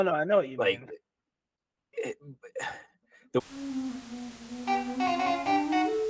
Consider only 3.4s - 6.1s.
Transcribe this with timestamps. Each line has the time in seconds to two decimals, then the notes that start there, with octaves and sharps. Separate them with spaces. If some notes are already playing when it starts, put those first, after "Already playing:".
3.50 C#4
3.69 C4
3.90 A#3
4.09 B3
4.28 A#3
4.49 B3
4.67 B3 G4
4.85 B3
4.94 C4
5.00 F#4
5.07 F4
5.15 C4
5.19 C#4 F#4
5.26 F4
5.45 D4 G4
5.66 D#4
5.72 F#4
5.85 A4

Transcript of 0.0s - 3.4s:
no, I know what you like mean. it, the